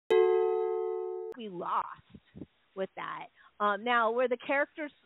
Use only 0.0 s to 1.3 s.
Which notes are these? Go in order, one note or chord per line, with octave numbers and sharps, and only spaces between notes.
F#4 A4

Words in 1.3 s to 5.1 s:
we lost with that. Um, now, were the characters